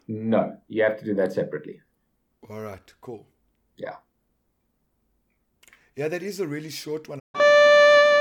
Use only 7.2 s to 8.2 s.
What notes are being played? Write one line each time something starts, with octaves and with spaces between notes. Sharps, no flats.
D5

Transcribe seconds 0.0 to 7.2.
No, you have to do that separately. All right, cool. Yeah. Yeah, that is a really short one.